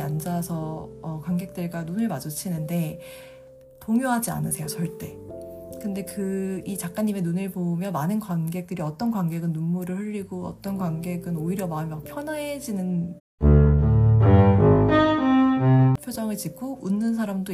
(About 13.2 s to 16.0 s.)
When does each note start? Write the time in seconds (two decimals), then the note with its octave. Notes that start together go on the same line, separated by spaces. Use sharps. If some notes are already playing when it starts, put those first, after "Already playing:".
13.41 D2
13.79 A2
14.20 G2
14.58 G#1
14.90 D#4
15.20 C4
15.60 C3